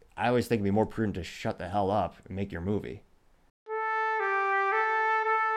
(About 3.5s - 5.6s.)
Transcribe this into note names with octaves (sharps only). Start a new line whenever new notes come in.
A4
G4
A4
A4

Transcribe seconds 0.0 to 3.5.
I always think it'd be more prudent to shut the hell up and make your movie.